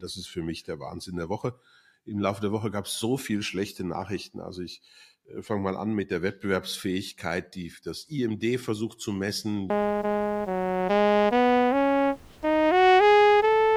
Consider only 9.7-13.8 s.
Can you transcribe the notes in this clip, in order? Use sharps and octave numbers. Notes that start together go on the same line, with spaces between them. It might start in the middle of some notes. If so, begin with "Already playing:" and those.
Already playing: G#3
G#3
F#3
G#3
B3
C#4
D#4
F#4
G#4
A4